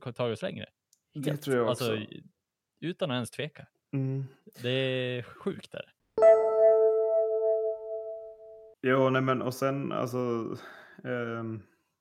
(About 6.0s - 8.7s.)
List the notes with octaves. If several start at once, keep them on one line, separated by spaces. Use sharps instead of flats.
A4 E5